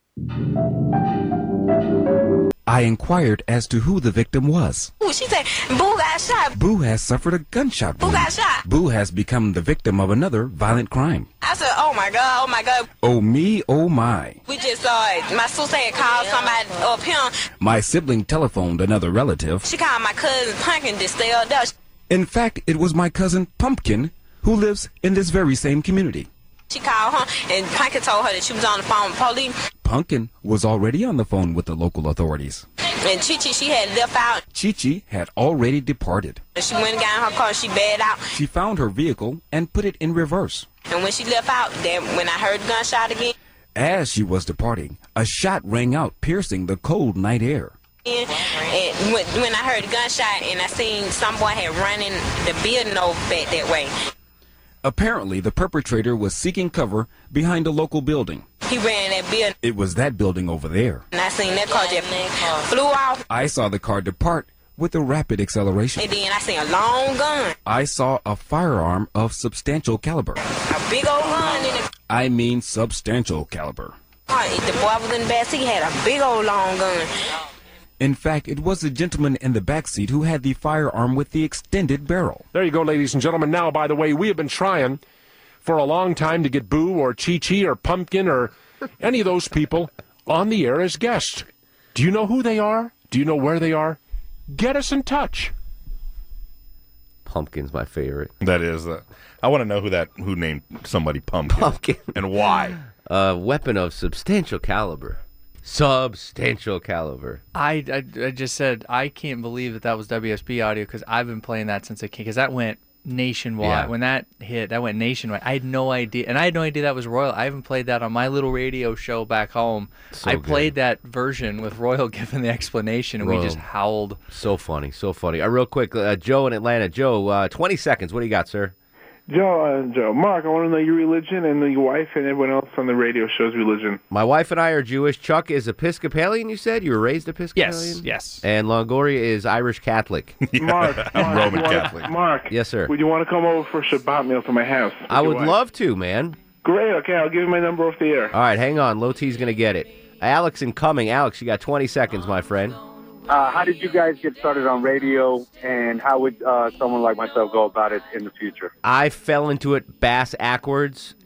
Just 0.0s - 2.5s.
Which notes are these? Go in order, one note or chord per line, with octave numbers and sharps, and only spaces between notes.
E1
D2 C#3 F3
E1 E5
D2 C#3 F3
A1 G5
G2 E3 G3
A1 F5
G2 E3 G3
A1 E5
G2 E3 G3
A1 C#5
G2 E3 G3